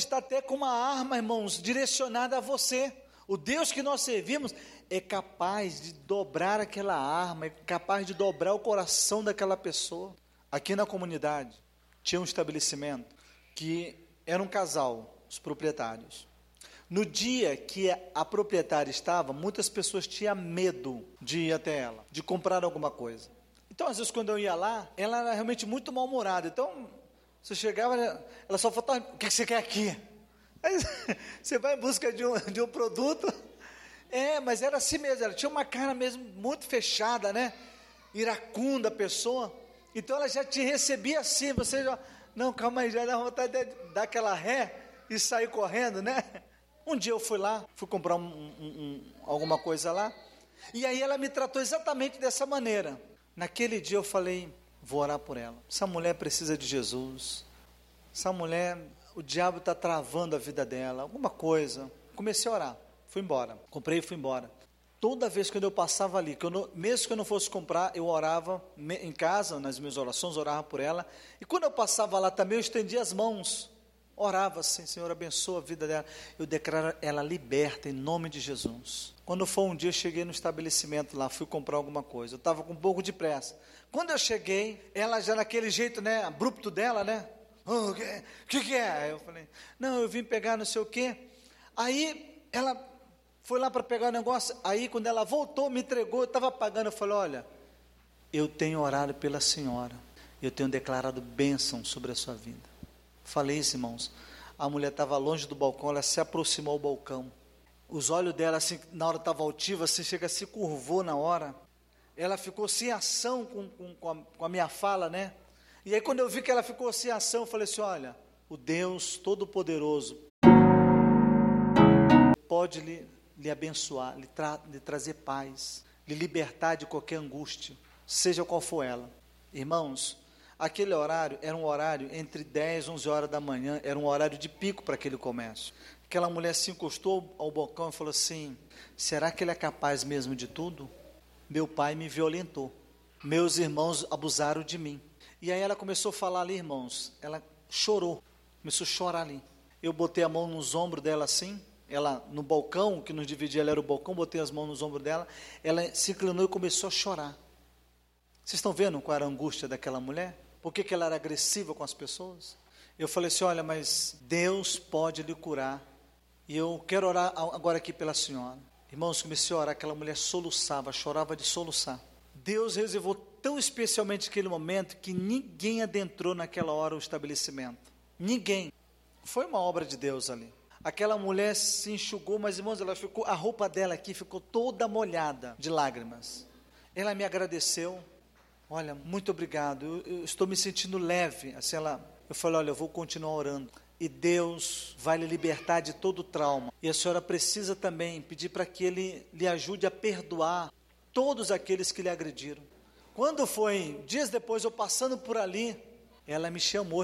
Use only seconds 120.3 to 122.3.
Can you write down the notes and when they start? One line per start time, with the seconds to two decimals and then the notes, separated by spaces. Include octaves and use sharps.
120.43 G#1 G#2 F#3 A#3 C#4
121.76 E2 C#3 G#3 C#4 E4
122.10 B3 D#4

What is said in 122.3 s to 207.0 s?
pode lhe, lhe abençoar, lhe, tra lhe trazer paz, lhe libertar de qualquer angústia, seja qual for ela. Irmãos, aquele horário era um horário entre 10 e 11 horas da manhã, era um horário de pico para aquele comércio. Aquela mulher se encostou ao balcão e falou assim: será que ele é capaz mesmo de tudo? Meu pai me violentou, meus irmãos abusaram de mim. E aí ela começou a falar ali, irmãos, ela chorou, começou a chorar ali. Eu botei a mão nos ombros dela assim, ela no balcão, que nos dividia, ela era o balcão, botei as mãos nos ombros dela, ela se inclinou e começou a chorar. Vocês estão vendo qual era a angústia daquela mulher? Por que, que ela era agressiva com as pessoas? Eu falei assim: olha, mas Deus pode lhe curar. E eu quero orar agora aqui pela senhora. Irmãos, comecei a orar, aquela mulher soluçava, chorava de soluçar. Deus reservou tão especialmente aquele momento que ninguém adentrou naquela hora o estabelecimento. Ninguém. Foi uma obra de Deus ali. Aquela mulher se enxugou, mas irmãos, ela ficou, a roupa dela aqui ficou toda molhada de lágrimas. Ela me agradeceu. Olha, muito obrigado. Eu, eu estou me sentindo leve. Assim, ela, eu falei, olha, eu vou continuar orando e Deus vai lhe libertar de todo trauma. E a senhora precisa também pedir para que Ele lhe ajude a perdoar todos aqueles que lhe agrediram. Quando foi, dias depois, eu passando por ali, ela me chamou,